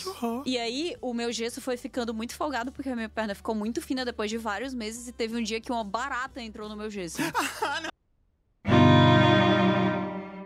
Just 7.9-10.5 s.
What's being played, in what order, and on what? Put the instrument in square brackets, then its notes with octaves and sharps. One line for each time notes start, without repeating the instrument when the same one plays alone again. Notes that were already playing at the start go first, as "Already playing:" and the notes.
[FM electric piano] G2 B2 D3 [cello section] G3 [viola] D#4 F4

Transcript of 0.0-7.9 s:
Horror. E aí, o meu gesso foi ficando muito folgado, porque a minha perna ficou muito fina depois de vários meses e teve um dia que uma barata entrou no meu gesso. Ah, não.